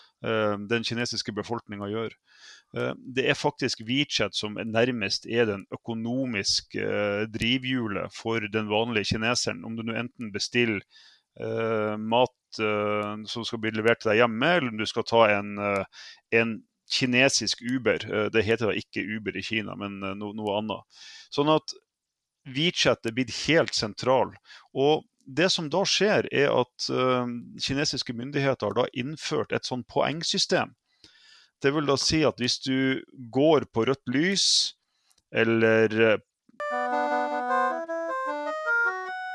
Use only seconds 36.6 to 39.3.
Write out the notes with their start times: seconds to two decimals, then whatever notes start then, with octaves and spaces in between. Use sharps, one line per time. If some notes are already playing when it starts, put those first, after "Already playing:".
Already playing: D5
36.71 B3
36.92 D4
37.10 B3
37.30 B3
37.49 C5
37.70 E4
37.88 E4
38.08 C5
38.27 D4
38.46 D#5
38.66 A#4
38.85 F#4
39.05 F#5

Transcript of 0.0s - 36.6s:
eh, den kinesiske befolkninga gjør. Eh, det er faktisk WeChat som nærmest er den økonomiske eh, drivhjulet for den vanlige kineseren. Om du nå enten bestiller mat som skal bli levert til deg hjemme, eller om du skal ta en, en kinesisk Uber. Eh, det heter da ikke Uber i Kina, men eh, no, noe annet. Sånn at WeChat er blitt helt sentral. Og det som da skjer, er at uh, kinesiske myndigheter har da innført et sånn poengsystem. Det vil da si at hvis du går på rødt lys, eller